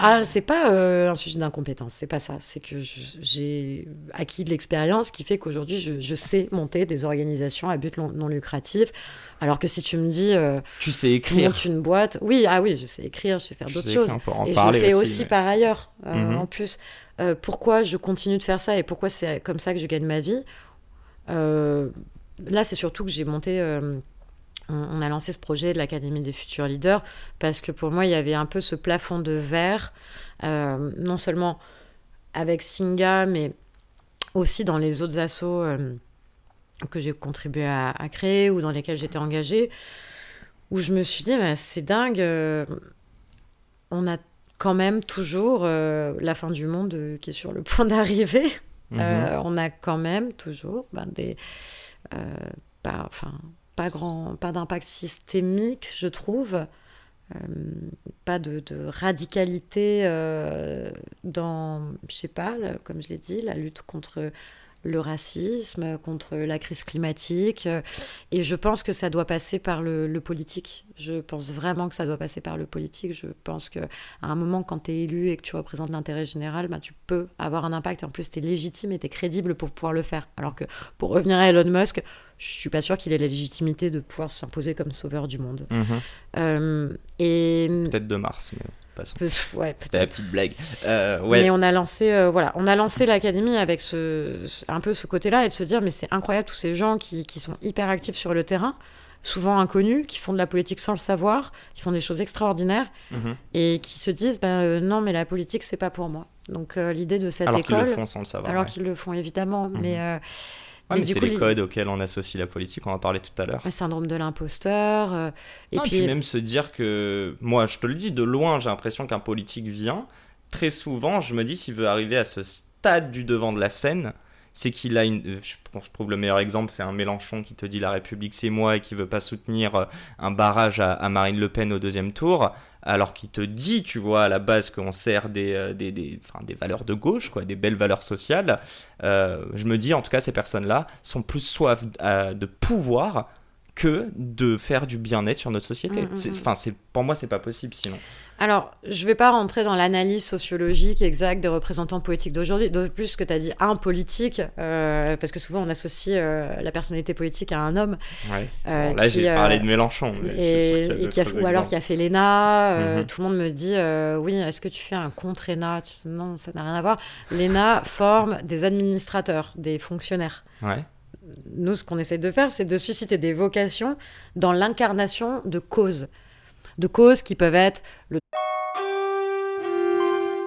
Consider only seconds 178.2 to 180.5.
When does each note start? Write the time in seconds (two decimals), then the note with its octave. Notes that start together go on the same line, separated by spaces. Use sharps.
178.33 D#5 F#5 C#6
178.75 G4 D6
179.62 F4 G4
180.00 C6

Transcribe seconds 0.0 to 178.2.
ah, pas euh, un sujet d'incompétence, c'est pas ça. C'est que j'ai acquis de l'expérience qui fait qu'aujourd'hui, je, sais monter des organisations à but non, lucratif. Alors que si tu me dis. Euh, tu sais écrire. Tu une boîte. Oui, ah oui, je sais écrire, je sais faire d'autres choses. Et je le fais aussi, par ailleurs, euh, mhm. en plus. pourquoi je continue de faire ça et pourquoi c'est comme ça que je gagne ma vie? Là, c'est surtout que j'ai monté. Euh, on, a lancé ce projet de l'Académie des futurs leaders parce que pour moi, il y avait un peu ce plafond de verre, euh, non seulement avec Singa, mais aussi dans les autres assos que j'ai contribué à, créer ou dans lesquels j'étais engagée, où je me suis dit, bah, c'est dingue, on a quand même toujours la fin du monde qui est sur le point d'arriver. Mhm. on a quand même toujours ben, des, pas, enfin, pas grand, pas d'impact systémique, je trouve. Euh, pas de, radicalité euh, dans, je sais pas, comme je l'ai dit, la lutte contre le racisme, contre la crise climatique. Et je pense que ça doit passer par le, politique. Je pense vraiment que ça doit passer par le politique. Je pense qu'à un moment, quand tu es élu et que tu représentes l'intérêt général, ben, tu peux avoir un impact. En plus, tu es légitime et tu es crédible pour pouvoir le faire. Alors que pour revenir à Elon Musk, je suis pas sûr qu'il ait la légitimité de pouvoir s'imposer comme sauveur du monde. Mhm. Euh, et... Peut-être de Mars, mais ouais, C'était la petite blague. Euh, ouais. Mais on a lancé, euh, voilà, on a lancé l'académie avec ce, un peu ce côté-là et de se dire, mais c'est incroyable tous ces gens qui, qui, sont hyper actifs sur le terrain, souvent inconnus, qui font de la politique sans le savoir, qui font des choses extraordinaires mhm. et qui se disent, ben euh, non, mais la politique c'est pas pour moi. Donc l'idée de cette alors école, alors qu'ils le font sans le savoir, alors qu'ils le font évidemment, mais mais, c'est les codes auxquels on associe la politique, on en parlait tout à l'heure. Le syndrome de l'imposteur. Euh, et puis... même se dire que, moi je te le dis, de loin j'ai l'impression qu'un politique vient. Très souvent, je me dis s'il veut arriver à ce stade du devant de la scène, c'est qu'il a une. Je, trouve le meilleur exemple, c'est un Mélenchon qui te dit la République c'est moi et qui veut pas soutenir euh, un barrage à, Marine Le Pen au deuxième tour, alors qu'il te dit, tu vois, à la base qu'on sert des, euh, des, valeurs de gauche, quoi, des belles valeurs sociales. Euh, je me dis, en tout cas, ces personnes-là sont plus soif de pouvoir que de faire du bien-être sur notre société. Mm, mm, mm. Enfin, c'est pour moi, c'est pas possible sinon. Alors, je vais pas rentrer dans l'analyse sociologique exacte des représentants politiques d'aujourd'hui, de plus que tu as dit un politique, euh, parce que souvent on associe euh, la personnalité politique à un homme. Ouais. Euh, là, j'ai parlé de Mélenchon. et, qui a, ou alors qui a fait l'ENA. Mhm. Tout le monde me dit oui, est-ce que tu fais un contre ENA Non, ça n'a rien à voir. L'ENA forme des administrateurs, des fonctionnaires. Ouais nous, ce qu'on essaie de faire, c'est de susciter des vocations dans l'incarnation de causes. De causes qui peuvent être le